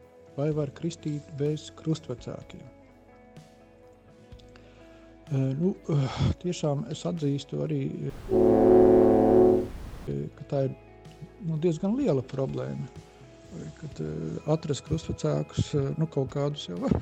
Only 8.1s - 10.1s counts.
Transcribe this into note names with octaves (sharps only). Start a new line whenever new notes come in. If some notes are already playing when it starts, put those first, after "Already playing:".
A2 C4 F#4